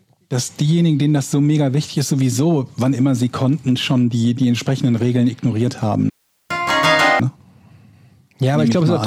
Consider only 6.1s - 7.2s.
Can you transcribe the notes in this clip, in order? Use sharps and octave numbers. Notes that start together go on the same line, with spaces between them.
F4
C#4 D#4 G#4
B3 D#4 F5 G#5
B3 C4 D4 F4 C5 D#5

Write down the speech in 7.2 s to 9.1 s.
Ne? Ja, aber ich glaube, es war an.